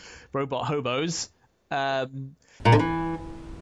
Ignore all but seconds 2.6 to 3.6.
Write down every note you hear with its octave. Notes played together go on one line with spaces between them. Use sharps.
A#2
D3
E3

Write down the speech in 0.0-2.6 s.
robot hobos, um,